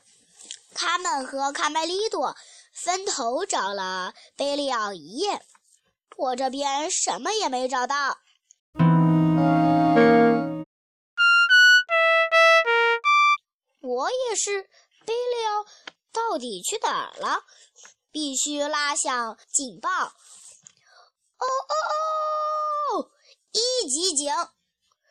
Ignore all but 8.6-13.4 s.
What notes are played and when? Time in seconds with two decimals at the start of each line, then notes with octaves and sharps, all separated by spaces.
8.79 E3 B3 C4 D#4
9.37 C#4 F5
9.96 A#3 C#5 C#7
11.19 F6
11.50 F#6
11.91 E5
12.32 E5
12.67 A#4
13.05 D6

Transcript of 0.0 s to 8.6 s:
卡门和卡梅利多分头找了贝利奥一夜，我这边什么也没找到。